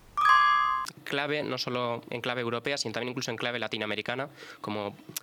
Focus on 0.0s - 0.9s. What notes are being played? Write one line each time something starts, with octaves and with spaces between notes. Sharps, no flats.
C6 D6 D#6 G#6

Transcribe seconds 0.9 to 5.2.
clave, no solo en clave europea, sino también incluso en clave latinoamericana, como